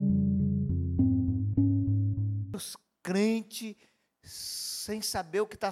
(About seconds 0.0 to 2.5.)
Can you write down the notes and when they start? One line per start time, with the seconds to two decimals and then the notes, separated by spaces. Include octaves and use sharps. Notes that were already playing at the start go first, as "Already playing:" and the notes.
Already playing: C#3 G3
0.09 F2
0.40 C#3
0.69 F2
0.98 G#2 C4
1.28 G#2
1.57 G#2 C#4
1.87 G#2
2.17 G#2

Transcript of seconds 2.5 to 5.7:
os crentes sem saber o que está